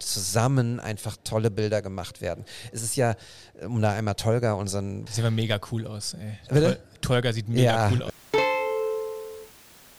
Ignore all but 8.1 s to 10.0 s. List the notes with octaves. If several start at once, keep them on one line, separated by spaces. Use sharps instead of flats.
A4 C5